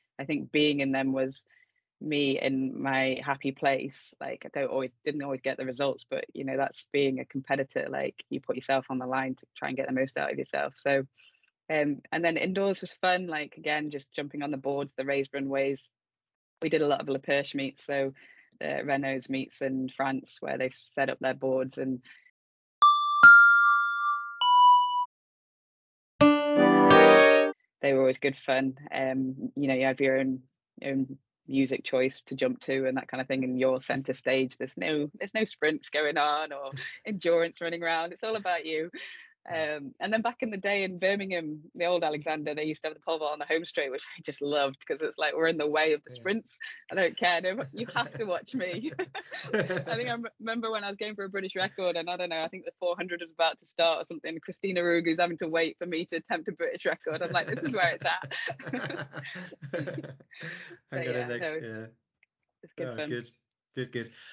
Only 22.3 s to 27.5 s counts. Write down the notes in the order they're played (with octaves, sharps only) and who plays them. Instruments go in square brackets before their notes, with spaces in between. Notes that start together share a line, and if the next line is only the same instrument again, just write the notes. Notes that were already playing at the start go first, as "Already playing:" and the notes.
[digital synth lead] D6
[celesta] F6
[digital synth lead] B5
[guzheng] D4
[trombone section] E3 G3 B3 [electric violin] D5
[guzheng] G4 [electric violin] A#4 [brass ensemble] C#5 D#5